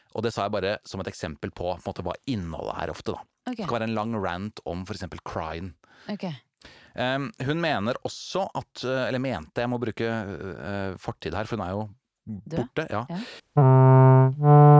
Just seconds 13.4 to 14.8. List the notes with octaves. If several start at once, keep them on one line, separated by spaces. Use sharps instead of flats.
D3
C3
D3